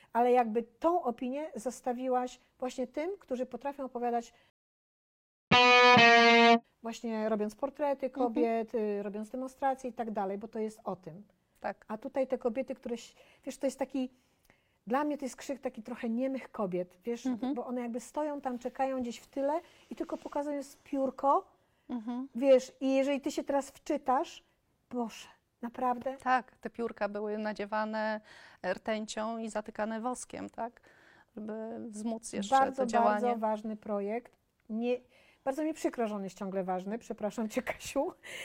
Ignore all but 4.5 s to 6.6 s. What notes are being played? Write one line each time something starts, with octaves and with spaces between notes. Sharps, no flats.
B3
A#3